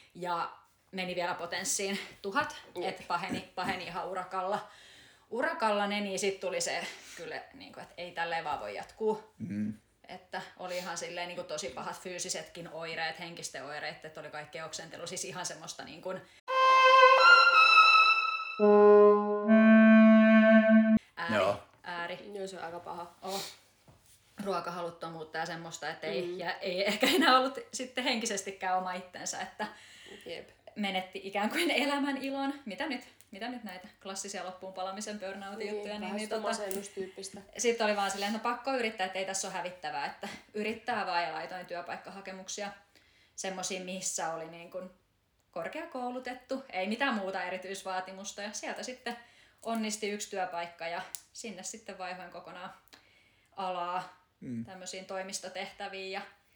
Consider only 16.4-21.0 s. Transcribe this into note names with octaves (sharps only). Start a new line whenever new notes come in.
C5
F6
E6
G#3
A3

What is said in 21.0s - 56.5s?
ääri, Joo. ääri Joo, se on aika paha. oh, ruokahaluttomuutta ja semmoista, että ei, mm. ja ei ehkä enää ollut sitten henkisestikään oma itsensä, että Jep. menetti ikään kuin elämän ilon. Mitä nyt, mitä nyt näitä klassisia loppuun palamisen burnout juttuja, niin, niin sitä tota, masennustyyppistä. sitten oli vaan silleen, että no pakko yrittää, että ei tässä ole hävittävää, että yrittää vaan ja laitoin työpaikkahakemuksia semmoisiin, missä oli niin kuin korkeakoulutettu, ei mitään muuta erityisvaatimusta ja sieltä sitten onnisti yksi työpaikka ja sinne sitten vaihoin kokonaan alaa mm. tämmöisiin toimistotehtäviin ja